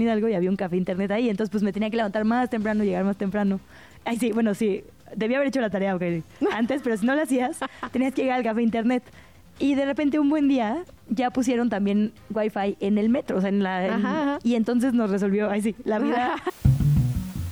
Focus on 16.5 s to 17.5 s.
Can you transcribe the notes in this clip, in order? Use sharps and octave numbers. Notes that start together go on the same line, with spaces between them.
C3
D3
B2
F#3
F2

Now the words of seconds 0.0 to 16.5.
Hidalgo y había un café internet ahí, entonces pues me tenía que levantar más temprano, llegar más temprano. Ay, sí, bueno, sí, debía haber hecho la tarea, ok, antes, pero si no la hacías, tenías que llegar al café internet. Y de repente un buen día ya pusieron también wifi en el metro, o sea, en la... Y entonces nos resolvió, ay sí, la vida